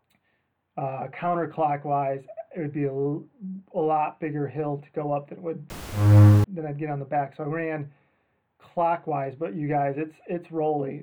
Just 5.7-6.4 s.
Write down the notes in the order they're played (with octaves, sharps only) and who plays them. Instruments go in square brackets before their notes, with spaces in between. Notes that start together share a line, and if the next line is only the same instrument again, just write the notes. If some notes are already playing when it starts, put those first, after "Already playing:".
[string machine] G#2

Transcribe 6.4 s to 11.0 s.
than I'd get on the back. So I ran clockwise, but you guys, it's it's rolly.